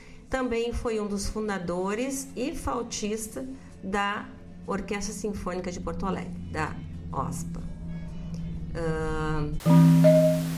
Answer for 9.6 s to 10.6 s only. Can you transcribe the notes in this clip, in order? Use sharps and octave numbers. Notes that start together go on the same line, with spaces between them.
E3 C4
D#5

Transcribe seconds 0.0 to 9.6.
Também foi um dos fundadores e flautista da Orquestra Sinfônica de Porto Alegre, da OSPA. Uh,